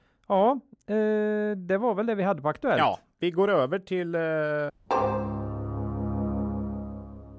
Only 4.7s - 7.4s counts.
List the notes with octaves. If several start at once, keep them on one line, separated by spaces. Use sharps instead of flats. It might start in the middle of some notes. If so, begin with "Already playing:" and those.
C#2 G#2 G4 C5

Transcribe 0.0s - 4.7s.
Ja, eh, det var väl det vi hade på Aktuellt. Ja, vi går över till eh,